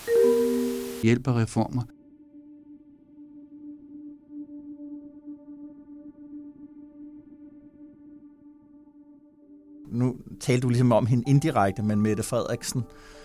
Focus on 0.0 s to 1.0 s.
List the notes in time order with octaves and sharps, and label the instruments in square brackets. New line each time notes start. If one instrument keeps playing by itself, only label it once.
[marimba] A#4
G4
B3